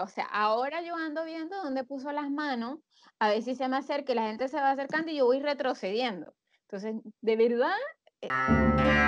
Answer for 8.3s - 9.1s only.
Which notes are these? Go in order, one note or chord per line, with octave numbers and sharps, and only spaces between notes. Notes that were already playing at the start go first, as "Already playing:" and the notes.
Already playing: C3
D2 D3 A3
C3
D3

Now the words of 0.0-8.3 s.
o sea, ahora yo ando viendo dónde puso las manos, a ver si se me acerca, la gente se va acercando y yo voy retrocediendo. Entonces, de verdad,